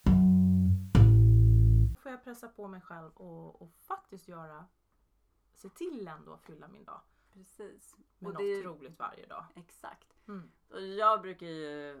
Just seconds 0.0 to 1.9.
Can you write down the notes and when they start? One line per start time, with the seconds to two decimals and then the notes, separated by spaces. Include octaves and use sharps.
0.06 F#2
0.95 A1